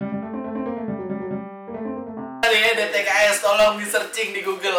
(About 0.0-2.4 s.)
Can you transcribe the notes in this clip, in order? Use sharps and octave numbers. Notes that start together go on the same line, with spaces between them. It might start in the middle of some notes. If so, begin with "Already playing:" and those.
G3
G3
A3
C4
A3
C4
A#3
A3
G3
F#3
G3
F#3
G3
A#3
A3
C4
A#3
A3
C3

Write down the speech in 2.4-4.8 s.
nih ya, DTKS. Tolong di searching di Google.